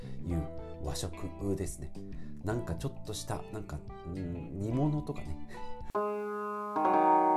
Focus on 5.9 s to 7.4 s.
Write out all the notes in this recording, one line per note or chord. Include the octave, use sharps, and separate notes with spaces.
G#3
D#3
F#3
D#3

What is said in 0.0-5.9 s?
いう和食ですね。なんかちょっとしたなんか、うん、煮物とかね。